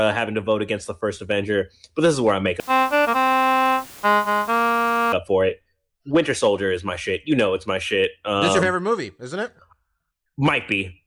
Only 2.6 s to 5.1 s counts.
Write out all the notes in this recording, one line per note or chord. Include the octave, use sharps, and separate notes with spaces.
C4
D4
A#3
C4
G#3
G#3
A#3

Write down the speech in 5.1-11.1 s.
up for it. Winter Soldier is my shit. You know it's my shit. Um, This is your favorite movie, isn't it? Might be.